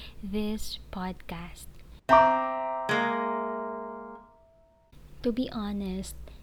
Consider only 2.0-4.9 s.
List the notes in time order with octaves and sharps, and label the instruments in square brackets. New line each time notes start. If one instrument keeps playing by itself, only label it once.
[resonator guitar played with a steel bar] C4 [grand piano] E5 A#5 D6
[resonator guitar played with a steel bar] G#3 A#3